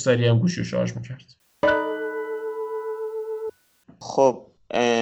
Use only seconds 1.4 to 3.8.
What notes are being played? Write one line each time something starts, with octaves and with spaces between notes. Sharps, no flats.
D#4 A4 D5 B5 F#6